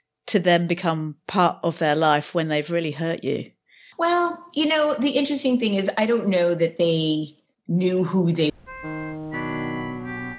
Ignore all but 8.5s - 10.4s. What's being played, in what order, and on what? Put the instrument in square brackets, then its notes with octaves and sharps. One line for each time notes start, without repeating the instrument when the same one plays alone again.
[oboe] C5
[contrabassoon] D#3
[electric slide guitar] B2 F#3 D4 [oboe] B5
[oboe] G4